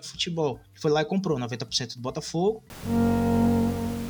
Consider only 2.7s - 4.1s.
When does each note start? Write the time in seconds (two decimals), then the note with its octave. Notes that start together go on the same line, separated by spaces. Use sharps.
2.85 F#1 A#3